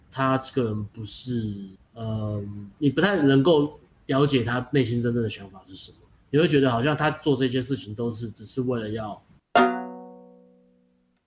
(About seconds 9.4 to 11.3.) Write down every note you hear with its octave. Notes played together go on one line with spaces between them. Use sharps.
F#3 B3 F5